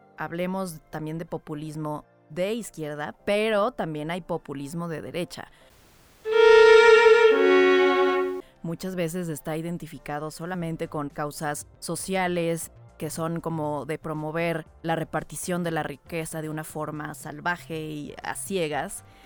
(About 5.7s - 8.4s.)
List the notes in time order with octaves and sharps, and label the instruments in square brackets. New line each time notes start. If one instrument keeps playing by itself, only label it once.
[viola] A4 A#4
C#4 F#4